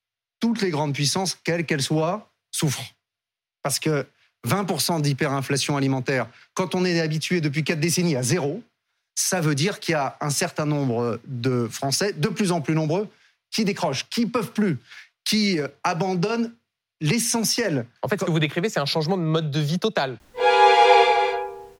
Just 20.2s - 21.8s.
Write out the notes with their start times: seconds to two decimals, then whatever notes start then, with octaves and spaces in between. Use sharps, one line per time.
20.39 G4 A#4 B4 F5 G#5 D6